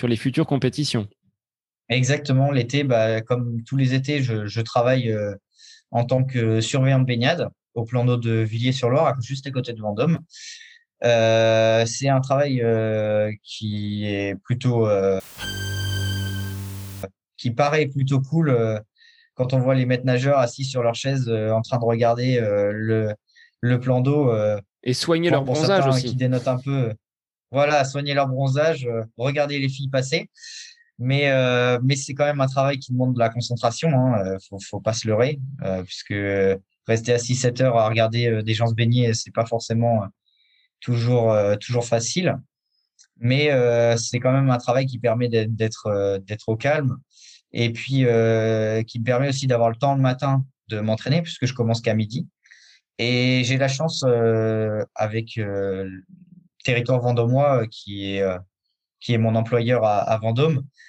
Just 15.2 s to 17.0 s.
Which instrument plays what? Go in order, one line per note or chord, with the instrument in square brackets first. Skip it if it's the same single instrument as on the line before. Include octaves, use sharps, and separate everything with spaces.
[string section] G1 G6 [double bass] G2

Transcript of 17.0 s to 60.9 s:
qui paraît plutôt cool quand on voit les maîtres nageurs assis sur leur chaise en train de regarder le plan d'eau. Euh, et soigner leur bronzage aussi. Qui dénote un peu. Voilà, soigner leur bronzage, euh, regarder les filles passer. Mais, euh, mais c'est quand même un travail qui demande de la concentration. Hein. Faut, faut pas se leurrer, puisque rester assis 7 heures à regarder des gens se baigner, c'est pas forcément toujours toujours facile. Mais c'est quand même un travail qui permet d'être d'être au calme et puis qui me permet aussi d'avoir le temps le matin de m'entraîner puisque je commence qu'à midi. Et j'ai la chance euh, avec euh, Territoire Vendômois, euh, qui est qui est mon employeur à, à Vendôme,